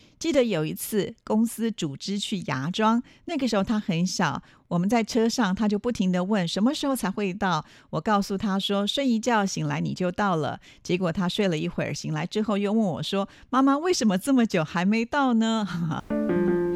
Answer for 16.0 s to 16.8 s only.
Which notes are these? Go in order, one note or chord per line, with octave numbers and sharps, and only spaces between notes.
A3 D4
F3
G3
F3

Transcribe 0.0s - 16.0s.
记得有一次公司组织去芽庄，那个时候他很小。我们在车上，他就不停的问什么时候才会到。我告诉他说睡一觉醒来你就到了。结果他睡了一会儿，醒来之后又问我说：“妈妈，为什么这么久还没到呢？”